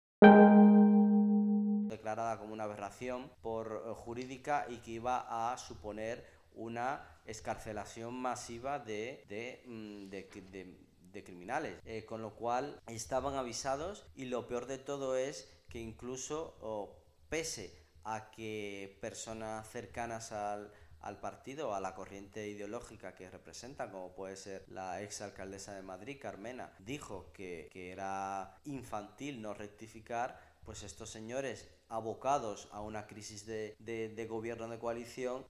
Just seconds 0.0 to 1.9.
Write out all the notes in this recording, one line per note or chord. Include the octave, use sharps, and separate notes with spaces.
G#3 A#4 G5